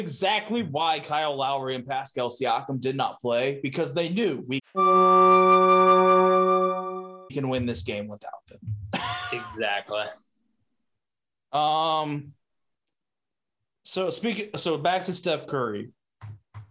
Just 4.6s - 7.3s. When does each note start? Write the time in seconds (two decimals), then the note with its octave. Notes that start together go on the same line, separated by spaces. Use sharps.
4.77 F#3 D6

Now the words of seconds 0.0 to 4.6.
exactly why Kyle Lowry and Pascal Siakam did not play because they knew we